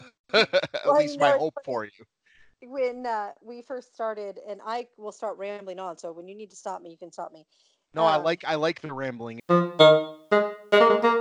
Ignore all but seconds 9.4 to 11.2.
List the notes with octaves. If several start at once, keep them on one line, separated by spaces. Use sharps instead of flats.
F3
D#3
G#3
G#3
A#3
G#3
A#3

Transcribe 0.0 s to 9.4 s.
At Well, least my hope for you. when uh, we first started and i will start rambling on so when you need to stop me you can stop me No, I Um, like I like the rambling.